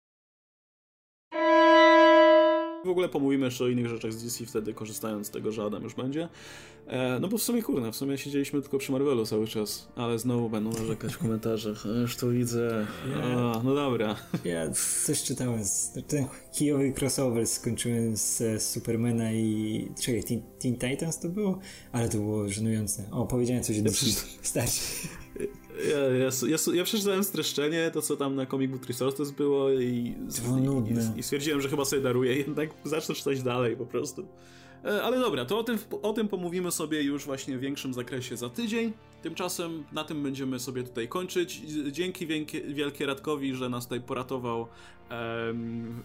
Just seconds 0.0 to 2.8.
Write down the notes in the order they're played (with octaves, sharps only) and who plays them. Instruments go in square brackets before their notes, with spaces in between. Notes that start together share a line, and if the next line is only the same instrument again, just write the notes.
[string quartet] E4 [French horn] D#5